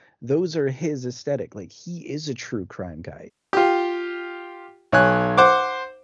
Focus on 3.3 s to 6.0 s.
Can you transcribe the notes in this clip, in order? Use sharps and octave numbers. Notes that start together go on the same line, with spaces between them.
F4 G4
B1 C#5 G#5 F#6
C5 F#5 D6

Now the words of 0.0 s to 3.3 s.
those are his aesthetic. Like he is a true crime guy.